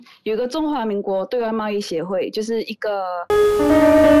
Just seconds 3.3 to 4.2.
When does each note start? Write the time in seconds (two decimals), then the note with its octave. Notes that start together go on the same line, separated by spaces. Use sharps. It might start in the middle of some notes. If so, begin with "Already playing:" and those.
Already playing: G#4
3.59 D4
3.70 D#4
3.82 D4
3.92 D#4
4.04 D4